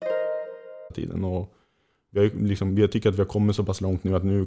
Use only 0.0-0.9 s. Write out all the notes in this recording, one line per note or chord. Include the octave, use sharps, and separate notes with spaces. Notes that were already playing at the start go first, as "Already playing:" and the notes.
A#4 C5 D#5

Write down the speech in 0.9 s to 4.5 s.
tiden. Och vi, har, liksom, jag tycker att vi har kommit så pass långt nu att nu